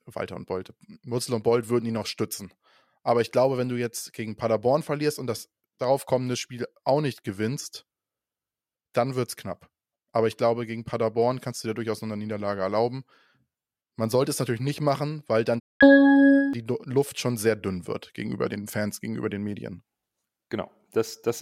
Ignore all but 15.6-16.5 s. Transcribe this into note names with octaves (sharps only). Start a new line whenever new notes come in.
C#4 G#6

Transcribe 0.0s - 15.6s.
Walter und Bolt, Mutzel und Bolt würden ihn noch stützen. Aber ich glaube, wenn du jetzt gegen Paderborn verlierst und das darauf kommende Spiel auch nicht gewinnst, dann wird's knapp. Aber ich glaube, gegen Paderborn kannst du dir durchaus noch eine Niederlage erlauben. Man sollte es natürlich nicht machen, weil dann